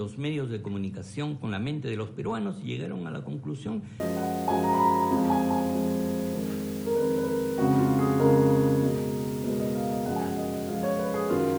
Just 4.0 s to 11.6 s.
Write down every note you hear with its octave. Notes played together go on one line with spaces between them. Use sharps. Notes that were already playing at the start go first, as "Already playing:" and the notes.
Already playing: F#2 F3 G#3 D#5
F#5
F#2 F3 G#3 G#5
A#5
B5
A#5
A#5
F2 F3 G#3
G#5
G#5
F2 F3 G#3
F2 D#3 G#3
A#4
F2 D#3 G#3 B4
B4
A#4
F2 C#3 G#3 F#4
F4
G#4
F2 C#3 G#3 A#4
B2 G#3
B2 G#3 B4
D#5
F5
D#5
F#2 F3 G#3 F#5
G#5
F#5
D#5
D#5
F#2 F3 G#3 F5
C#5
B4
G#4
F#2 D#3 F#3 F4